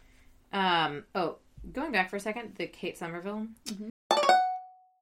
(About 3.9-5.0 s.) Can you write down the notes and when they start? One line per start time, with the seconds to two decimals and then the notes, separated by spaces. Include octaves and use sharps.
4.11 A5
4.17 D5
4.23 C#5
4.29 F#5